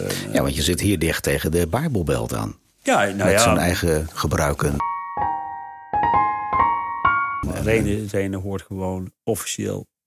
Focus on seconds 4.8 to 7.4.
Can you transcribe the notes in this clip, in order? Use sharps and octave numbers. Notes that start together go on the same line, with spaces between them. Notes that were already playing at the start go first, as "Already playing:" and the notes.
Already playing: A#5 C#6
G#5
G5 A#5
G#5
A#5
G#5 C6
C6
A#5 C#6
C#6 F6